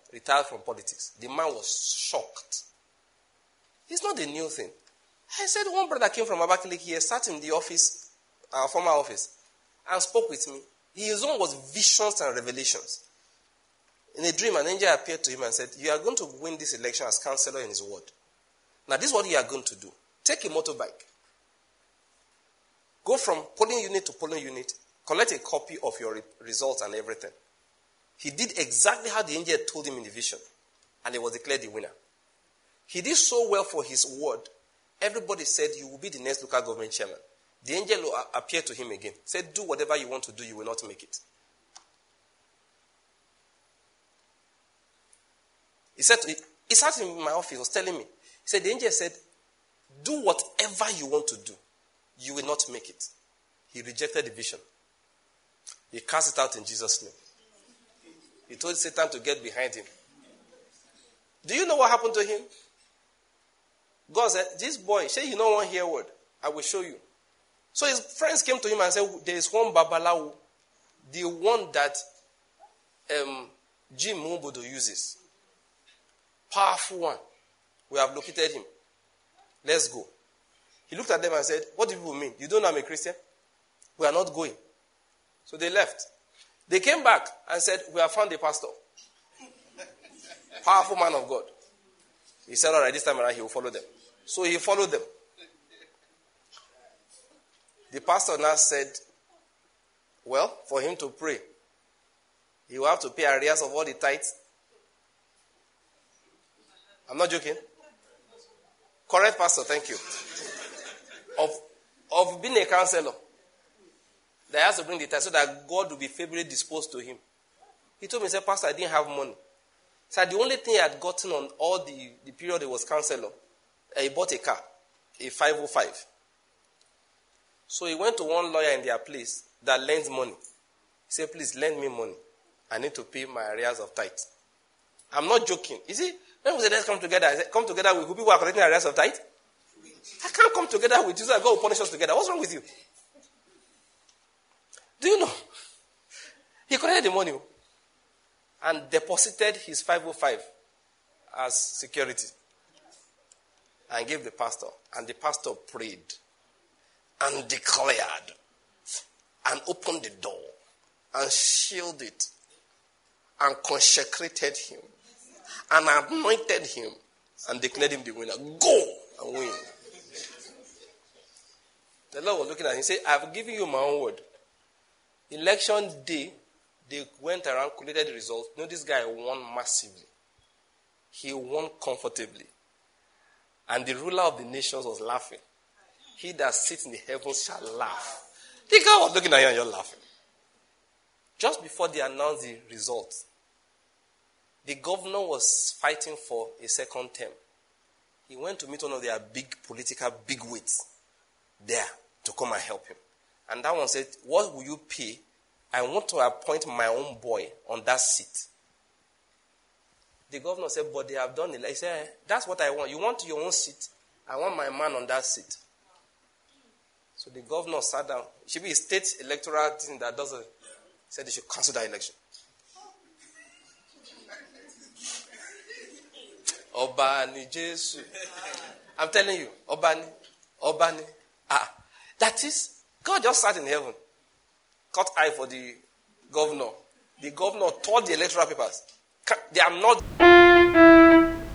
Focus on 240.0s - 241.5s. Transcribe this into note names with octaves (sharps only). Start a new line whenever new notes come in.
F4
E4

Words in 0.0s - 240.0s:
retired from politics. The man was shocked. It's not a new thing. I said one brother came from Abakaliki here, sat in the office, our former office, and spoke with me. His own was visions and revelations. In a dream, an angel appeared to him and said, You are going to win this election as counselor in his ward. Now, this is what you are going to do. Take a motorbike. Go from polling unit to polling unit. Collect a copy of your re- results and everything. He did exactly how the angel told him in the vision. And he was declared the winner. He did so well for his word. Everybody said, You will be the next local government chairman. The angel appeared to him again. Said, Do whatever you want to do, you will not make it. He said, to, he sat in my office, was telling me. He said, The angel said, Do whatever you want to do, you will not make it. He rejected the vision. He cast it out in Jesus' name. He told Satan to get behind him. Do you know what happened to him? God said, This boy, say you know one hear word. I will show you. So his friends came to him and said, There is one Babalawo, the one that um, Jim Nwobodo uses. Powerful one. We have located him. Let's go. He looked at them and said, What do people mean? You don't know I'm a Christian? We are not going. So they left. They came back and said, We have found a pastor. Powerful man of God. He said, All right, this time around he will follow them. So he followed them. The pastor now said, Well, for him to pray, he will have to pay arrears of all the tithes. I'm not joking. Correct, Pastor, thank you. Of, of being a counselor. That has to bring the tithe so that God will be favorably disposed to him. He told me, he said, Pastor, I didn't have money. So the only thing he had gotten on all the, the period he was counselor, he bought a car, a 505. So he went to one lawyer in their place that lends money. He said, Please lend me money. I need to pay my arrears of tithe. I'm not joking. You see, when we say let's come together, I said, come together with who people are collecting arrears of tithe? I can't come together with you God will punish us together. What's wrong with you? Do you know? He collected the money oh, and deposited his 505 as security and gave the pastor. And the pastor prayed and declared and opened the door and shielded it and consecrated him and anointed him and declared him the winner. Go and win. The Lord was looking at him and said, I've given you my own word. Election day, they went around, collected the results. You know, this guy won massively. He won comfortably. And the ruler of the nations was laughing. He that sits in the heavens shall laugh. The guy was looking at you and you're laughing. Just before they announced the results, the governor was fighting for a second term. He went to meet one of their big political bigwigs there to come and help him. And that one said, What will you pay? I want to appoint my own boy on that seat. The governor said, But they have done it. I said, That's what I want. You want your own seat? I want my man on that seat. So the governor sat down. It should be a state electoral thing that doesn't. Said they should cancel that election. Obani Jesus. I'm telling you, Obani, Obani. Ah, that is, God just sat in heaven, cut eye for the governor. The governor tore the electoral papers. They are not